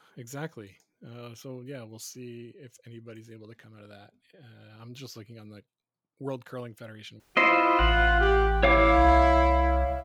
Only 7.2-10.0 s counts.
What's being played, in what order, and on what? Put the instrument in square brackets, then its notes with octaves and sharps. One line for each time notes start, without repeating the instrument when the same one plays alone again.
[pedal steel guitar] E4 C5 D#5 [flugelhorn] F4
[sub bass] A1 [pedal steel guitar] F#5
[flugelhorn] G4
[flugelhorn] E4 [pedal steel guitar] C#5 F5 D6
[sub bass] C2